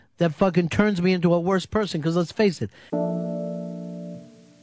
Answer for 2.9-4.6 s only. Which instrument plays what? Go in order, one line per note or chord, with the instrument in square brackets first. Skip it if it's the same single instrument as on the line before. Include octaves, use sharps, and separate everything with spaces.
[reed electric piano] F3 A#3 D4 A4 D5 E5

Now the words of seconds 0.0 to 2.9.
that fucking turns me into a worse person? Because let's face it,